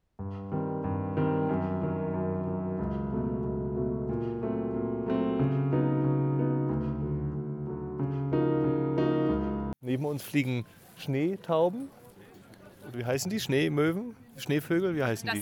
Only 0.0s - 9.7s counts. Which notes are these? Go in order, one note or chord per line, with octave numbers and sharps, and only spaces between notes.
G2
D#3 G3 C4
G2
D#3 G3 C4
F#2
D#3 F#3
F#2
D#3 F#3
C#2
B2 F#3 A3
C#2
B2 F#3 A3
A#2
F#3 A3 C4
A#2
F#3 A3 C4
C#3
F#3 B3 D#4
C#3
F#3 B3 D#4
D2
D3 F#3
D2
D3 F#3
C#3
F3 A#3 D#4 F#4
C#3
F3 A#3 D#4 F#4
C#2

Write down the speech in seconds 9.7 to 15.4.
Neben uns fliegen Schneetauben. Wie heißen die? Schneemöwen? Schneevögel, wie heißen das die?